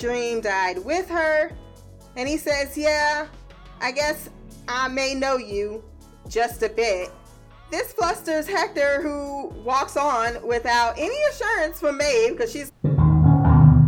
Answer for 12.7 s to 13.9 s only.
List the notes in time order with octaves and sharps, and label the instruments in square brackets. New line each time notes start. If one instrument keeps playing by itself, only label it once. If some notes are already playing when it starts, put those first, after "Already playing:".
[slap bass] C#3
G#1 D#2 D#3
D1 C#4
D2 G2 B2 D#3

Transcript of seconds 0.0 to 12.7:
dream died with her. And he says, Yeah, I guess I may know you just a bit. This flusters Hector, who walks on without any assurance from Maeve, because she's